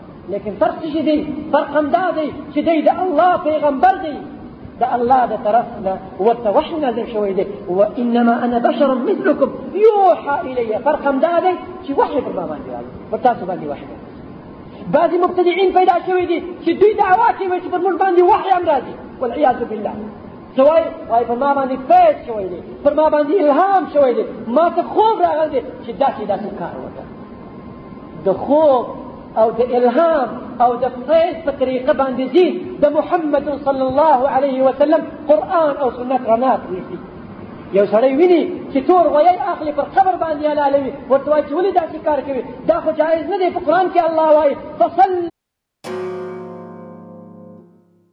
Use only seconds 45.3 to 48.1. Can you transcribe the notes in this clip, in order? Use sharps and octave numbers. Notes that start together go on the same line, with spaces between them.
G#2 F3 F#3 G#3 A#3